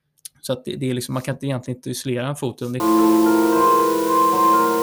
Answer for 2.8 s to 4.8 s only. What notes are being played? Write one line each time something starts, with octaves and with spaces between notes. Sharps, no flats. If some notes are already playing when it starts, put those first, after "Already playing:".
Already playing: A2 F3
A4
A#4
B4
G#2 E3 C5
B4
C5
A2 F#3 C5
A#4